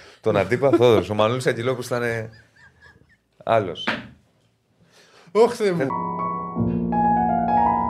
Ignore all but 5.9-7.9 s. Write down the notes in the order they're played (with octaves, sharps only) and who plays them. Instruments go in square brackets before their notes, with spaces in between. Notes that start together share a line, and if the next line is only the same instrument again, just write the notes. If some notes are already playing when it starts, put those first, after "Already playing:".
Already playing: [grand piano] F3 G#3 B3 A#5 B5 C#6
C#6
B1 A#2 F3 A#3
G#5
G#5
F#5
F5
F#5
G#5
A#5
B5